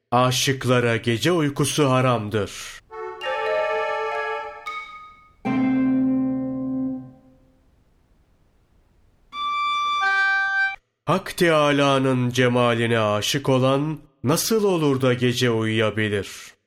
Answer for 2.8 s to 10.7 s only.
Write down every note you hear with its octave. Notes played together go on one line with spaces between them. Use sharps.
F#4 A4
A4 C5 D5 G#5 A#6 F7
D#5
F5 G#6
D#6 C#7
D2 C3 C4 C5 G5
D6
G5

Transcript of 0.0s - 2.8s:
Aşıklara gece uykusu haramdır.